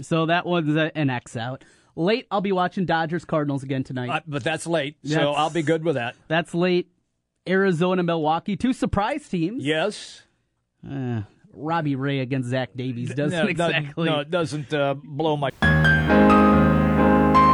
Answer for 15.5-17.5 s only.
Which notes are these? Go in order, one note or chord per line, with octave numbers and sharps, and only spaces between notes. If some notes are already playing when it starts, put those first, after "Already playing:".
D#2 G#6
G6
D#3 G#3 C4
D#6
D#2
D#3 G#3 C4
C6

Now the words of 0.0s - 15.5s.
so that one's an X out. Late, I'll be watching Dodgers Cardinals again tonight. Uh, but that's late, so I'll be good with that. That's late. Arizona, Milwaukee, two surprise teams. Yes. Uh, Robbie Ray against Zach Davies doesn't no, exactly No, it doesn't uh, blow my